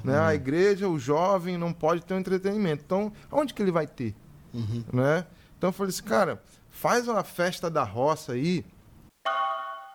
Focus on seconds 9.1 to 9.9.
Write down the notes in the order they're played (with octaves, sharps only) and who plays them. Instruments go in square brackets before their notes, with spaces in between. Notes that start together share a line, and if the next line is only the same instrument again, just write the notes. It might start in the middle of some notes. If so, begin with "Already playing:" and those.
[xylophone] E5 G5 C#6 D#6 F6 F#6